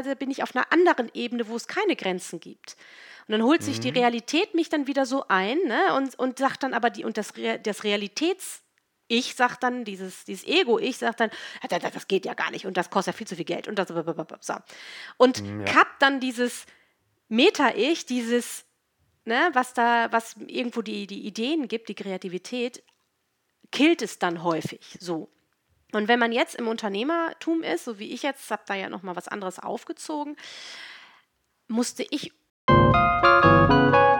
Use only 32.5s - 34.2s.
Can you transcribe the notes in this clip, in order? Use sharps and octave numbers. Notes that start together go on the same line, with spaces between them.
G#1 C#2 A#2 C5 C6
F5 D#6
F4 C#5 D6 D#6 F6
G1 E3 C#5 D#6
C#3 B3 B4 F#6
B4 C#5 G#5